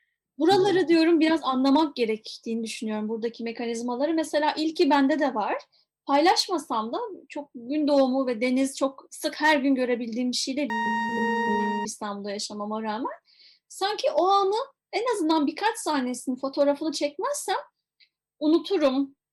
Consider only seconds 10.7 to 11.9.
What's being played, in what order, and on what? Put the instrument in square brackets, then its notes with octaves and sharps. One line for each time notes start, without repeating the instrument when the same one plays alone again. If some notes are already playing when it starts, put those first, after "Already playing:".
Already playing: [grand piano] A3 [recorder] A#5
[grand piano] A3
A#3
A3
G#3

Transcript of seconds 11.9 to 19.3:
İstanbul'da yaşamama rağmen. sanki o anı en azından birkaç sahnesinin fotoğrafını çekmezsem unuturum,